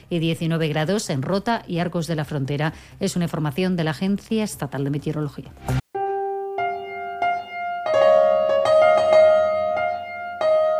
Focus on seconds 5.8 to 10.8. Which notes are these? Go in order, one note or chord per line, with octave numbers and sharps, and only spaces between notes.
G4
F5
F5
D#5
C#5
D#5
C#5
D#5
F5
D#5
D#5
F5
D#5